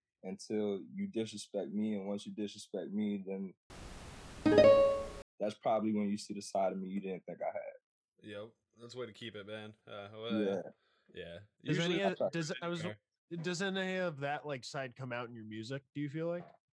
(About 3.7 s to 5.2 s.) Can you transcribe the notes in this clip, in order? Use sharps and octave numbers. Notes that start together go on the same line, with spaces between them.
D#4
G#4
D#5
C#5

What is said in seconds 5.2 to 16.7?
that's probably when you see the side of me you didn't think I had. Yep. That's the way to keep it, man. Uh, well, Yeah. Yeah. Does any of, does I was Okay. does any of that like side come out in your music? Do you feel like,